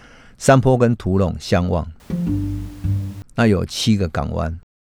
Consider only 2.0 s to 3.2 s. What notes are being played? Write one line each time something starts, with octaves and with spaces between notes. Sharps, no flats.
F3
G1 D4
G2